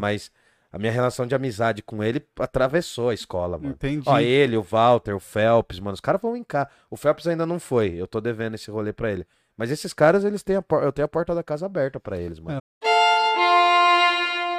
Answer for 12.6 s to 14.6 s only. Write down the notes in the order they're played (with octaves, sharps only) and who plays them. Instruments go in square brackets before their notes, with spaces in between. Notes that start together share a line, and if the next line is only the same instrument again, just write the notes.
[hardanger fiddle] A4 F5
F4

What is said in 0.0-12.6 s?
mas a minha relação de amizade com ele atravessou a escola, mano. Entendi. Ó, ele, o Walter, o Phelps, mano, os caras vão em cá. O Phelps ainda não foi, eu tô devendo esse rolê pra ele. Mas esses caras, eles têm a por... eu tenho a porta da casa aberta pra eles, mano.